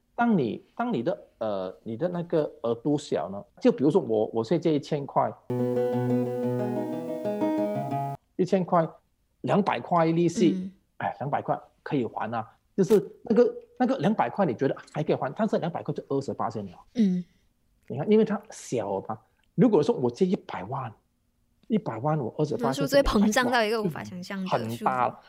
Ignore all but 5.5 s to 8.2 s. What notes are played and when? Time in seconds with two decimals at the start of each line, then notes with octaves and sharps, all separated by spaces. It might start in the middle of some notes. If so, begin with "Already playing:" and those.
Already playing: B2
5.59 B3
5.76 B3
5.93 B2
6.10 B3
6.26 B3
6.43 B2
6.59 G#3
6.76 D#4
6.92 E3
7.08 D#4
7.25 G#3
7.41 D#4
7.58 G#3
7.75 C#3
7.91 C#3